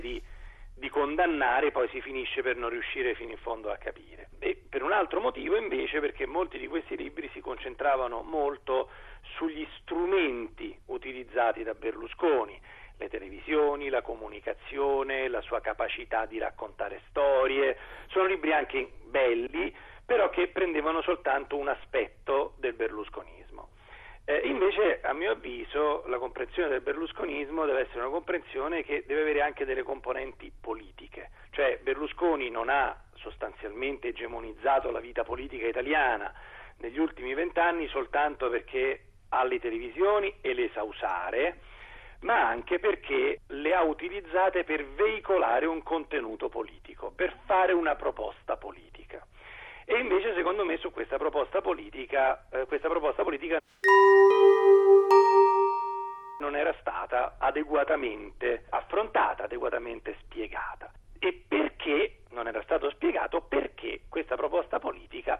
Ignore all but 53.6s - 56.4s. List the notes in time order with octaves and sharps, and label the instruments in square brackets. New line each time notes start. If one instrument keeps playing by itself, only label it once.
[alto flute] G4 [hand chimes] B5 A#6
[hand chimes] A4
A#5 D6